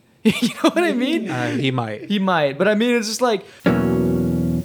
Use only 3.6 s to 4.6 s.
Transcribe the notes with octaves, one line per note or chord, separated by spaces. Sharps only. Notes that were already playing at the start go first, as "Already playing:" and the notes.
E2 B2 E3 F#3 A#3 C#4